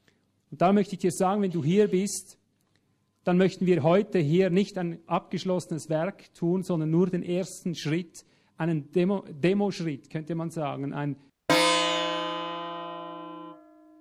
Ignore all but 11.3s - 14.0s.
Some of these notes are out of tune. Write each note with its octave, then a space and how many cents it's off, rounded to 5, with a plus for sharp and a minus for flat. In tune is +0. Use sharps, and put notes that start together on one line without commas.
F3 -45 D#4 +0